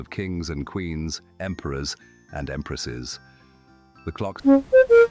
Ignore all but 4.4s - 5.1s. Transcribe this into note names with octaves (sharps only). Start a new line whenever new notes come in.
C#4
C5
A#4